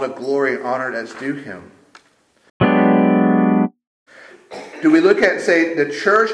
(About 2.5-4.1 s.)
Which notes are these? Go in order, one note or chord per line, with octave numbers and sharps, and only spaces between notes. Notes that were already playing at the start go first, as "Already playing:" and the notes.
F#3 G#3 B3 D4 G4